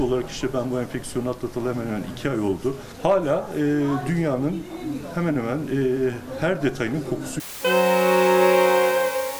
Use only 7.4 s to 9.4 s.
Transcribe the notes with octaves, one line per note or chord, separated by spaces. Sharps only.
F#3 C#4 A#4 C5